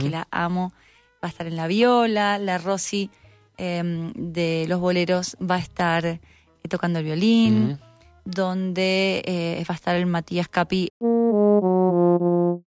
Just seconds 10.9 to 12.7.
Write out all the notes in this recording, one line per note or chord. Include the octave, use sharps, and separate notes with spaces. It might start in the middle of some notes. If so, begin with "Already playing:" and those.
A#3
G#3
F#3
F3
F3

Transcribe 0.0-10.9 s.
que la amo, va a estar en la viola, la Rosy em, de los boleros va a estar eh, tocando el violín, donde eh, va a estar el Matías Capi